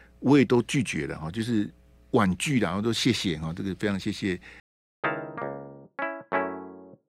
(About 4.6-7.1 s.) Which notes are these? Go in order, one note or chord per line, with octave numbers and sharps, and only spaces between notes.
C#2 D#3 D#4 E4 F5 A5
C#2 A#3
C#4 E4
F#2 A3 C#4 E4